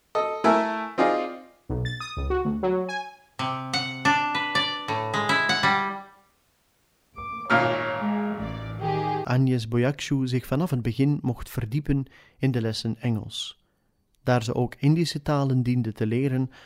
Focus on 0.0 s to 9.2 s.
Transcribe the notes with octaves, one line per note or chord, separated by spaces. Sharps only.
A4 D#5
A3 E4 A#4 E5 G#5
C4 D#4 F4 G#4 D5
B1
A6
D#6
C#2
F#4
D2
F#3
G#5
C3
F#5
D4
B4
D5
A2
G#3
E4
F#5
G3
D6
G#1 A#2 C#5 F6
G#3
A1 D5
D#3 G4 G#4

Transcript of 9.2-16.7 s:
Agnes Boyakshu zich vanaf het begin mocht verdiepen in de lessen Engels. Daar ze ook Indische talen diende te leren,